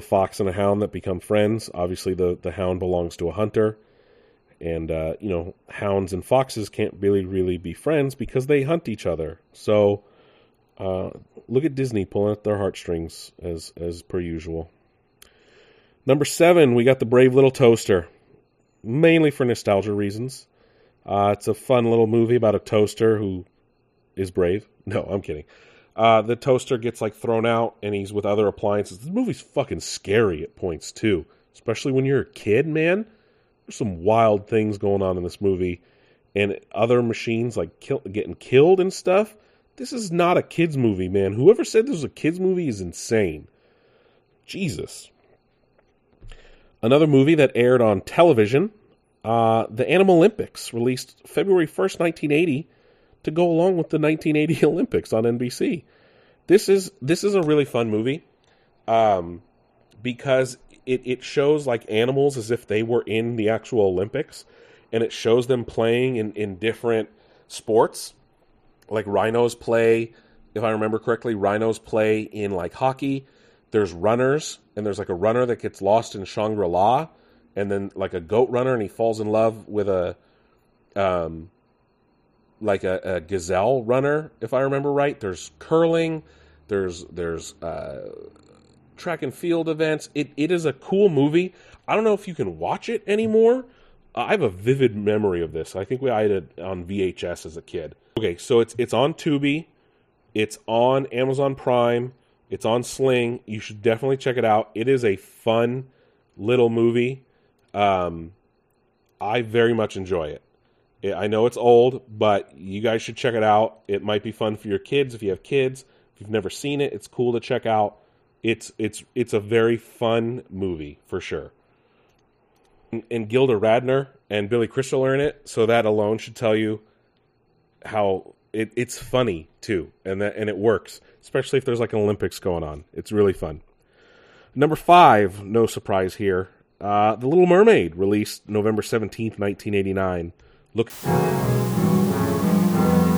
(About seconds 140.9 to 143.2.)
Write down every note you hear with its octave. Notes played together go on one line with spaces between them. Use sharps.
F#2 C#3 E3 F#3 A3 A#3
B1 F#2 G#3
G#1 G2 B2 E3 F#3
F2 A2 C#3 A3
G2 F3 G#3
F2 D#3 G3 B3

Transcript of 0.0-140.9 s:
a fox and a hound that become friends. Obviously, the, the hound belongs to a hunter and uh, you know hounds and foxes can't really really be friends because they hunt each other. So uh, look at disney pulling at their heartstrings as as per usual. Number seven we got the brave little toaster mainly for nostalgia reasons. Uh, it's a fun little movie about a toaster who is brave. No i'm kidding. Uh, the toaster gets like thrown out and he's with other appliances. The movie's fucking scary at points too especially when you're a kid man some wild things going on in this movie, and other machines like kill, getting killed and stuff. This is not a kids movie, man. Whoever said this was a kids movie is insane. Jesus. Another movie that aired on television, uh, The Animal Olympics, released February 1st, 1980, to go along with the 1980 Olympics on NBC. This is this is a really fun movie um, because it, it shows like animals as if they were in the actual Olympics, and it shows them playing in, in different sports. Like rhinos play, if I remember correctly, rhinos play in like hockey. There's runners, and there's like a runner that gets lost in Shangri La, and then like a goat runner, and he falls in love with a, um, like a, a gazelle runner, if I remember right. There's curling. There's there's uh, track and field events. It it is a cool movie. I don't know if you can watch it anymore. Uh, I have a vivid memory of this. I think we I had it on VHS as a kid. Okay, so it's it's on Tubi. It's on Amazon Prime. It's on Sling. You should definitely check it out. It is a fun little movie. Um, I very much enjoy it. it. I know it's old, but you guys should check it out. It might be fun for your kids if you have kids. If you've never seen it, it's cool to check out. It's it's it's a very fun movie for sure. And, and Gilda Radner and Billy Crystal are in it, so that alone should tell you how it, it's funny too, and that and it works, especially if there's like an Olympics going on. It's really fun. Number five, no surprise here. Uh, the Little Mermaid, released November 17th, 1989. Look